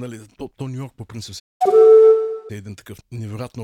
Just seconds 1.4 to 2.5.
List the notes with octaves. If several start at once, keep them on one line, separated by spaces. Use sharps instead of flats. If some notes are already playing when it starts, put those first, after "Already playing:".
F#5
G4
A4